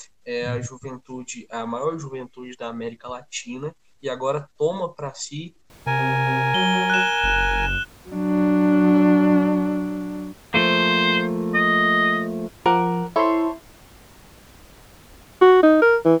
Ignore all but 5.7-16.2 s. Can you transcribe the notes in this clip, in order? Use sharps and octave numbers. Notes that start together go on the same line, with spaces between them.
C3 A#4 G#5
F#3 G7
F#6 E7
F#1
F#3 D4
F3 A3 A#3 C5
D#5
F3 A#4 F#5 D6
E4 A4 C5 C#5 C6
F#4
D#4
A#4
E3